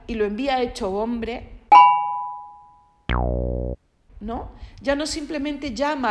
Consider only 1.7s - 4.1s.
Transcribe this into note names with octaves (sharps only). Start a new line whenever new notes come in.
G#5 B5
B1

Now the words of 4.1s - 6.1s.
¿no? Ya no simplemente llama